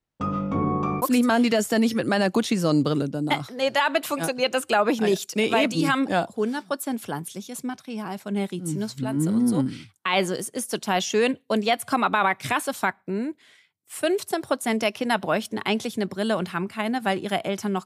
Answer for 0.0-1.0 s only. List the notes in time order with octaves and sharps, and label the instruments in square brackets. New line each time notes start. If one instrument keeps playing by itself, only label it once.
[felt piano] G1 D#6
G2 D3 F#3 A3 C#6
D6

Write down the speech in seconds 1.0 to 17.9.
hoffentlich machen die das dann nicht mit meiner Gucci-Sonnenbrille danach. Äh, nee, damit funktioniert ja. das, glaube ich, nicht. Nee, weil eben. die haben ja. 100 Prozent pflanzliches Material von der Rizinuspflanze mhm. und so. Also es ist total schön. Und jetzt kommen aber, aber krasse Fakten. 15 Prozent der Kinder bräuchten eigentlich eine Brille und haben keine, weil ihre Eltern noch